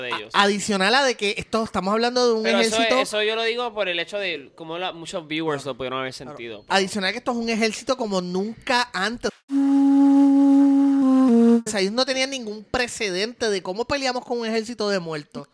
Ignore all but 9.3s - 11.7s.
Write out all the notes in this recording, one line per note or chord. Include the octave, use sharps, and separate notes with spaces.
C#4
C4
A#3